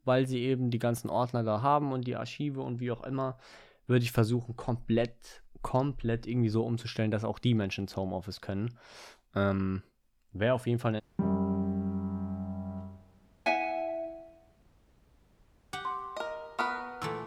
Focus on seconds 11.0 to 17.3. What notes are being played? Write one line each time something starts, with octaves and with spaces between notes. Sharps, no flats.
F#2 G3
E4 E5 F#5 G#5
G4 F#5
C6 D6
A#4 D#5
B3 A#4 B4 C#6 D#6 F6
A#2 E3 A3 E6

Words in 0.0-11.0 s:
weil sie eben die ganzen Ordner da haben und die Archive und wie auch immer, würde ich versuchen, komplett, komplett irgendwie so umzustellen, dass auch die Menschen ins Homeoffice können. Ähm, Wäre auf jeden Fall eine